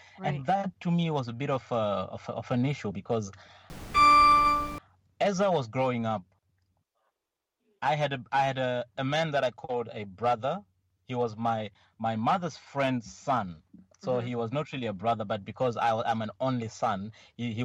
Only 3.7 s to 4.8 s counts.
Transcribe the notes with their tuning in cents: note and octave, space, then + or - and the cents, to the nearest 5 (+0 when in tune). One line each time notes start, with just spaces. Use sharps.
D4 +0 D6 +5